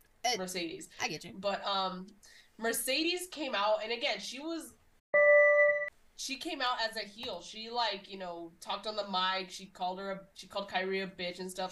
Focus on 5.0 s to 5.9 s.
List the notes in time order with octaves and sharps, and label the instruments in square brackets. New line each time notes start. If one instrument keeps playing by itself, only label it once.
[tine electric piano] D5 [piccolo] B6